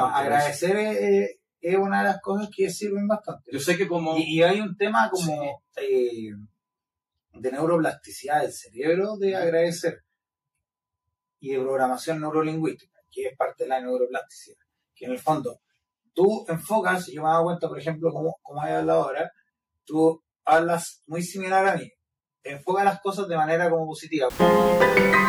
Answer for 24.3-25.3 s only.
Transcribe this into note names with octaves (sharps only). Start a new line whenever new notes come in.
F3 G#3 C4 F4
G4 B4 A6
G3 C#7
C6 D#6 G6 A#6 B6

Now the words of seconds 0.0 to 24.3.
Bueno, agradecer es, es una de las cosas que sirven bastante. Yo sé que como... Y, y hay un tema como eh, de neuroplasticidad del cerebro de agradecer y de programación neurolingüística, que es parte de la neuroplasticidad. Que en el fondo, tú enfocas, yo me he dado cuenta, por ejemplo, como, como he hablado ahora, tú hablas muy similar a mí. Enfoca las cosas de manera como positiva.